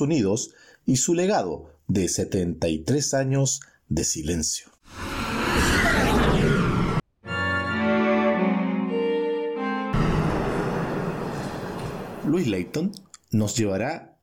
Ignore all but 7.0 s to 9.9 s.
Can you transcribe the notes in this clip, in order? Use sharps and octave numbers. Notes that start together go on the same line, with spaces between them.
F#2 A#2 E3 C#5 F6 A6
A3 D4 E4 F#4
F#3 G#3 C4
D4 A#4
G#3 C4 A4 C5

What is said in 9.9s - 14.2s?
Luis Layton nos llevará